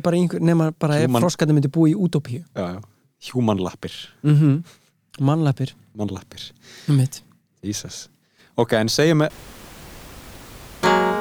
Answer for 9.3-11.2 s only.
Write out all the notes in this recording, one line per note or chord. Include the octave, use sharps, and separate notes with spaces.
F#3 G#3 A#3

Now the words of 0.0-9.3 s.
bara einhver, nema bara Human- froskandi myndi búa í útópíu. Já, já, humanlappir mm -hmm. Mannlappir. Mannlappir, Jesus. Ok, en segjum,